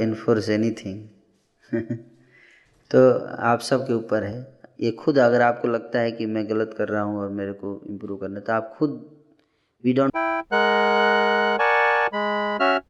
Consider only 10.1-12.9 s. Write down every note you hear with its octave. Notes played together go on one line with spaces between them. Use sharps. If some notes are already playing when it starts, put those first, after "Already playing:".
E4 G5
G#3 A#4 F#5 F#6
A#4 D5 F#5 G#5 A5 C#6
G#3 B5
C#4 F#4 E5 F6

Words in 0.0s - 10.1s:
enforce anything तो आप सबके ऊपर है। ये खुद अगर आपको लगता है कि मैं गलत कर रहा हूँ और मेरे को इम्प्रूव करना तो आप खुद we don't